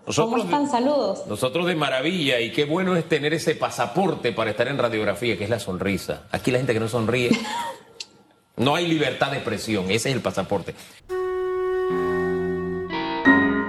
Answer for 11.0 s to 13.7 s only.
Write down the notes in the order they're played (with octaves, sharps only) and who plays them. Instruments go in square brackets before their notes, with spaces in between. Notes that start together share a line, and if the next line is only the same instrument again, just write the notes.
[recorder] F#4
[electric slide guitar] F2
E4 A#4
[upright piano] F#2 A#6 [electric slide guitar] G#3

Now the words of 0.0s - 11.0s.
¿Cómo están? Saludos. Nosotros de maravilla y qué bueno es tener ese pasaporte para estar en radiografía, que es la sonrisa. Aquí la gente que no sonríe. No hay libertad de expresión, ese es el pasaporte.